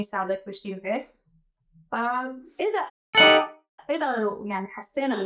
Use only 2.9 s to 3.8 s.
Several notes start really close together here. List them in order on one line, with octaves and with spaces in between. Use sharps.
A4 F#5 D#4 G4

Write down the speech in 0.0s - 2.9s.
ساعدك بشيء هيك فإذا